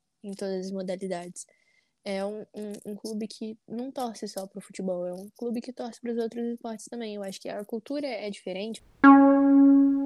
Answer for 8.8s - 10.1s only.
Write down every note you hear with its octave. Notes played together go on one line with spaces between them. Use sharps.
C#4